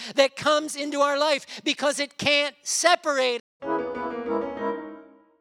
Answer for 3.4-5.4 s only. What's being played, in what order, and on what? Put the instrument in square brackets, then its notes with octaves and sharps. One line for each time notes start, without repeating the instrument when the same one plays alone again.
[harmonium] E3 A#3 E4 G#4 B4 [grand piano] C#4
[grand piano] B3
[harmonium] E3 A#3 E4 G#4 B4 [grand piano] B3
[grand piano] A#3
[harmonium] G#3 C#4 E4 A#4 [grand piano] B3
[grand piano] C#4
[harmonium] G#3 C#4 E4 A#4 [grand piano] D#4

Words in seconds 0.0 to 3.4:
that comes into our life because it can't separate